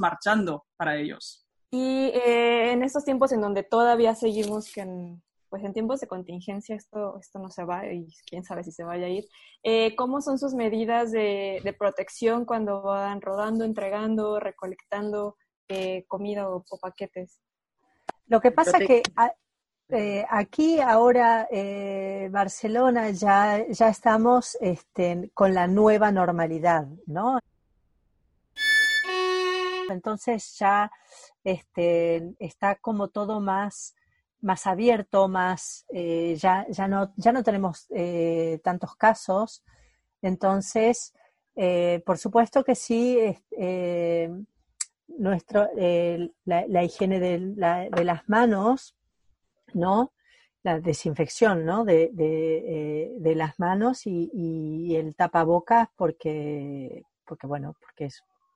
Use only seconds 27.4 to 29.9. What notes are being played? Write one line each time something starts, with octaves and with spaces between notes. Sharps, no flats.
A6 C#7
F#4